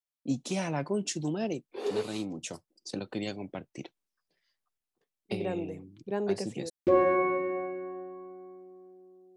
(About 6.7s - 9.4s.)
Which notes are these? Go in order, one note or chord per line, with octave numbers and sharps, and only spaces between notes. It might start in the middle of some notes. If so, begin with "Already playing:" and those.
F#4 C#5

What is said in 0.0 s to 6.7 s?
Ikea a la concha tu madre. Me reí mucho, se los quería compartir. Grande, Eh, grande casi que idea.